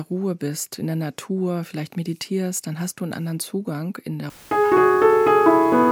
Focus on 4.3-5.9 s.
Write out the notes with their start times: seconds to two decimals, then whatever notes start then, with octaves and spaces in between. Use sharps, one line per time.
4.51 G#4
4.72 F#4
4.77 G#4
5.02 A4
5.26 G#4
5.46 E4
5.72 B3